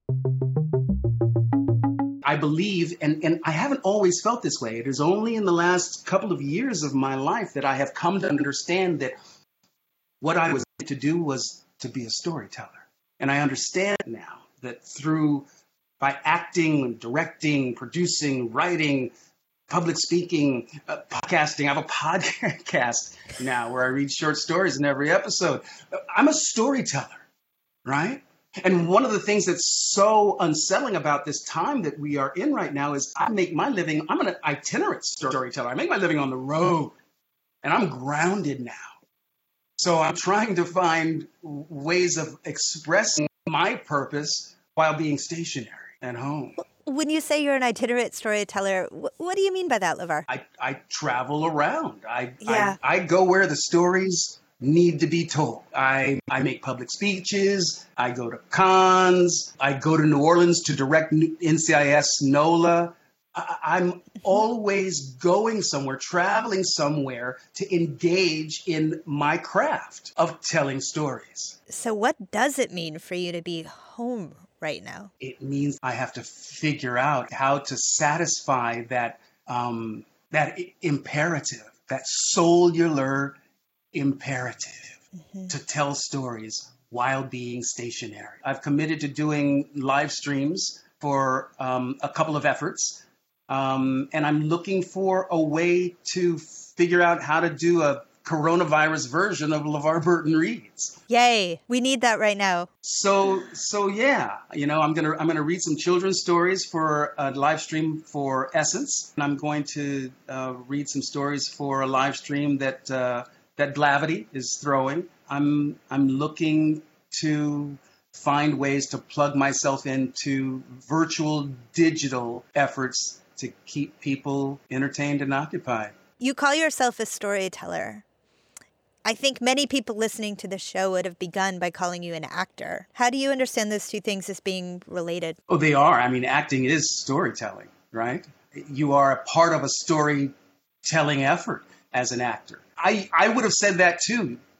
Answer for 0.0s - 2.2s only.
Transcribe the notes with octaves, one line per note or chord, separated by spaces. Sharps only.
C3
C3
C3
D#3
C3
C2
A#2
A#2
A#2
C#4
A#2
C#4
C#4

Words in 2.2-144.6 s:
I believe, and, and I haven't always felt this way. It is only in the last couple of years of my life that I have come to understand that what I was meant to do was to be a storyteller. And I understand now that through by acting, directing, producing, writing, public speaking, uh, podcasting. I have a podcast now where I read short stories in every episode. I'm a storyteller, right? And one of the things that's so unsettling about this time that we are in right now is I make my living, I'm an itinerant storyteller. I make my living on the road and I'm grounded now. So I'm trying to find ways of expressing my purpose while being stationary. at home. When you say you're an itinerant storyteller, what do you mean by that, LeVar? I, I travel around. I, yeah. I, I go where the stories need to be told. I, I make public speeches. I go to cons. I go to New Orleans to direct NCIS NOLA. I, am mm-hmm. always going somewhere, traveling somewhere to engage in my craft of telling stories. So, what does it mean for you to be home right now? It means I have to figure out how to satisfy that um, that imperative, that cellular imperative mm-hmm. to tell stories while being stationary. I've committed to doing live streams for um, a couple of efforts, um, and I'm looking for a way to figure out how to do a coronavirus version of LeVar Burton reads. Yay! We need that right now. So so yeah, you know, I'm gonna I'm gonna read some children's stories for a live stream for Essence, and I'm going to uh, read some stories for a live stream that uh, that Blavity is throwing. I'm I'm looking to find ways to plug myself into virtual digital efforts to keep people entertained and occupied. You call yourself a storyteller. I think many people listening to the show would have begun by calling you an actor. How do you understand those two things as being related? Oh, they are. I mean, acting is storytelling, right? You are a part of a storytelling effort as an actor. I, I would have said that too